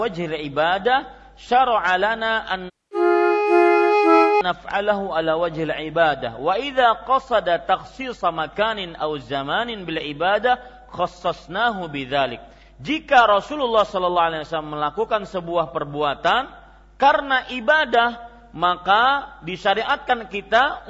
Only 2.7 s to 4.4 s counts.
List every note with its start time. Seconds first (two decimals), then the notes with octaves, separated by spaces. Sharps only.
2.94 F4 G#4
3.48 F4
4.03 E4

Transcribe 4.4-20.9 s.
naf'alahu ala wajhi ibadah wa idza qasada takhsis makanin aw zamanin bil ibadah khassasnahu bidzalik. Jika Rasulullah sallallahu alaihi wasallam melakukan sebuah perbuatan karena ibadah maka disyariatkan kita